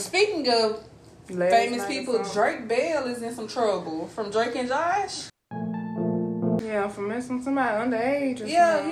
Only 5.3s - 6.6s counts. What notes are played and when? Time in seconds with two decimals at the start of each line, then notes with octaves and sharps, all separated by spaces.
5.51 A#2 F3 A3 G#5
5.74 A5
5.96 A#2 F3 A3
6.42 A#2 F3 A3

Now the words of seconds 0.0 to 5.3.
Speaking of last famous people. Drake Bell is in some trouble from Drake and Josh.